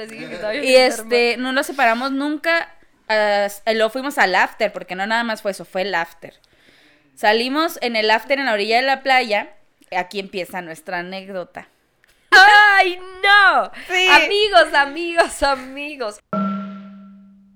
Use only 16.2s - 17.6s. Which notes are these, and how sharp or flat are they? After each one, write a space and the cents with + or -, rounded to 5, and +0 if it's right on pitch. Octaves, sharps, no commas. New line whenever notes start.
G3 +10